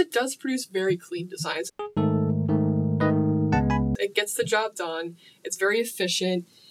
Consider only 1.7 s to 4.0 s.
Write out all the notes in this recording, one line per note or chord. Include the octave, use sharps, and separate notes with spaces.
G#4
G#2 D#3 A3 A4
G#2 D#3 A3
G#2 D#3 A3 B4 D#5
C#2 C#3 G#3 B3 F#5 A5
G#5 B5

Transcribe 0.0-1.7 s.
it does produce very clean designs.